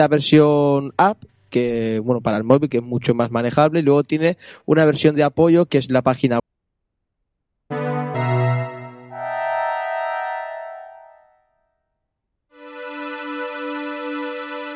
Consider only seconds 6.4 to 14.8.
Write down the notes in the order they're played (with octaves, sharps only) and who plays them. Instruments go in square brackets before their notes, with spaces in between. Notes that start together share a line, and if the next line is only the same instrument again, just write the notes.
[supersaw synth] D3 B3
B2 E5 A#5 C7
[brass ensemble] D#5 E5 F#5 G5 A5 A#5
[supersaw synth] D4 B4 E6